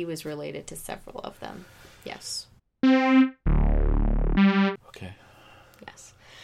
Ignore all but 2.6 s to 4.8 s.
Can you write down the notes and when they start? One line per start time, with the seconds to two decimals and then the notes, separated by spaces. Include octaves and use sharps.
2.83 C4
3.46 D1
4.37 G3